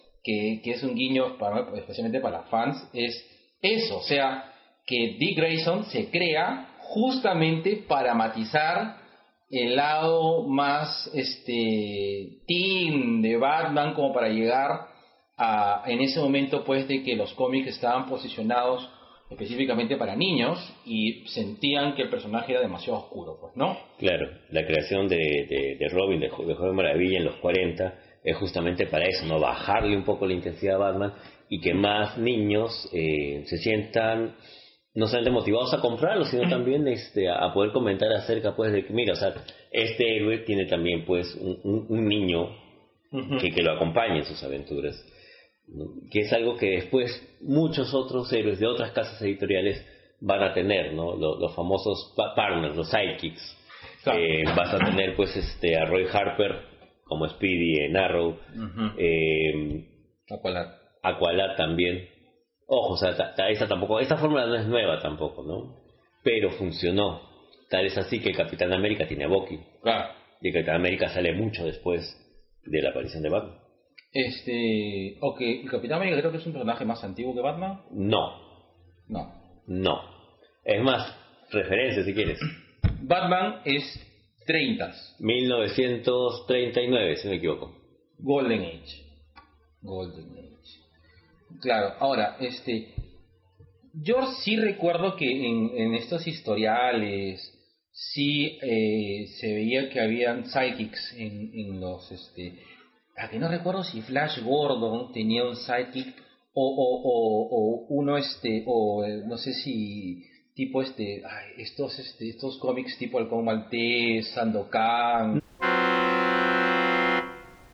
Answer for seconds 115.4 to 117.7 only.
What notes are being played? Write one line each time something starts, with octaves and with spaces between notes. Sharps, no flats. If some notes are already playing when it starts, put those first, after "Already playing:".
F#3 C4 F4 B4 C5